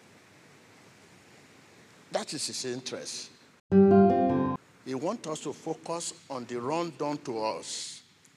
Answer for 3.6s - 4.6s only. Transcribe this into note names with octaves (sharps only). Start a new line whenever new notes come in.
G3
F4
C4
D3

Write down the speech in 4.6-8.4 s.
He wants us to focus on the wrong done to us